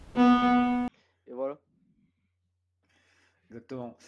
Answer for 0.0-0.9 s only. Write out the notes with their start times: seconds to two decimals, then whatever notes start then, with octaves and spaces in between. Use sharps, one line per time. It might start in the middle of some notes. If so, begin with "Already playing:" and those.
0.16 B3